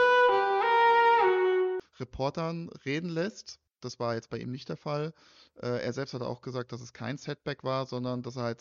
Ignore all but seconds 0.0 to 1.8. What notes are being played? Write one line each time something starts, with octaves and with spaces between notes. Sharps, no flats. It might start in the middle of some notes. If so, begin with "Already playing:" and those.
Already playing: B4
G4
A#4
F#4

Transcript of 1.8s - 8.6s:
Reportern reden lässt, das war jetzt bei ihm nicht der Fall. Äh, er selbst hat auch gesagt, dass es kein Setback war, sondern dass er halt